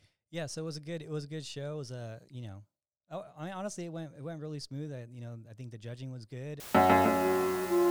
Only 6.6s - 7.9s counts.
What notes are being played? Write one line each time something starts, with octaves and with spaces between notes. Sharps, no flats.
F#2 F#5
F#2 F5
F#2
F#4
F4